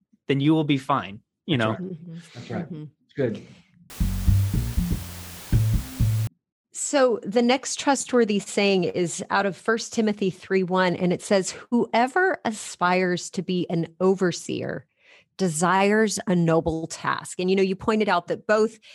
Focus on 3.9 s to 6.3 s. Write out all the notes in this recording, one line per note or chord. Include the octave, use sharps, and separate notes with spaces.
F#1
G2
A#1
F3
F2
A2
C4
A2